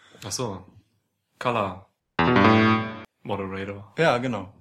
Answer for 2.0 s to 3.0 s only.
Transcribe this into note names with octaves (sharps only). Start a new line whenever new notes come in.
E2
B2
G2
A2